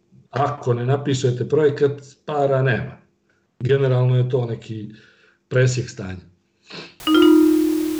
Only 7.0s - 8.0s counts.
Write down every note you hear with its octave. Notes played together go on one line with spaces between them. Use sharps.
D#4
F4
D#4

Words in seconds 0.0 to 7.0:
ako ne napišete projekat, para nema. Generalno je to neki presjek stanja.